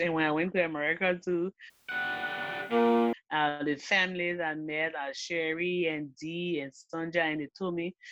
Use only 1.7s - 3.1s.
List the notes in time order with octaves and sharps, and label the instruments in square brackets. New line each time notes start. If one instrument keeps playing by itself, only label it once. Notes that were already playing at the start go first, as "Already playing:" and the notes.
[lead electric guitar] G3 F#5
[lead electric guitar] A#2 [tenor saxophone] A#3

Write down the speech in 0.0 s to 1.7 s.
And when I went to America too,